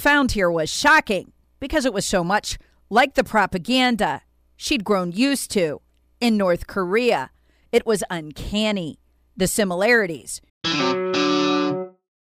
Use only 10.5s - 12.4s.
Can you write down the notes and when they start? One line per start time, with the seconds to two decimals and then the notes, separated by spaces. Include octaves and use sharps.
10.65 E3
10.72 D3
10.80 C3 F#3
11.15 D3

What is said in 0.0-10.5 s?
found here was shocking because it was so much like the propaganda she'd grown used to in North Korea. It was uncanny the similarities,